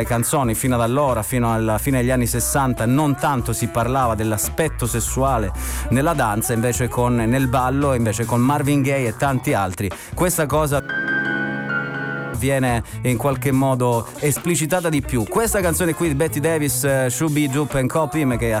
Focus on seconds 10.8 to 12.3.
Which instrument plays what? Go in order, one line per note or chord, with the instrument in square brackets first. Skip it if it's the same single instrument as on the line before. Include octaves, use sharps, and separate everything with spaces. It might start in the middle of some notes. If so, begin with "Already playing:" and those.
Already playing: [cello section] C#3 E3 G#3 C#4 [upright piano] F#6
[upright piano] G6
G6
F#6
F6
F#6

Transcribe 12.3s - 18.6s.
viene in qualche modo esplicitata di più. Questa canzone qui di Betty Davis, Should Be Jupe and Copy, che ha